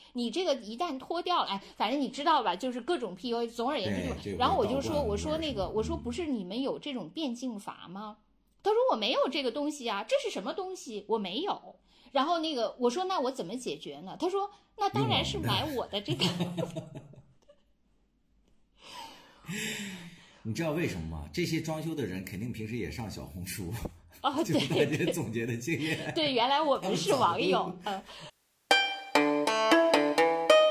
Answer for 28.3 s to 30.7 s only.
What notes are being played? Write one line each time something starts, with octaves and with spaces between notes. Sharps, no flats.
G5
D3
A3
E4
D3
E3
D#5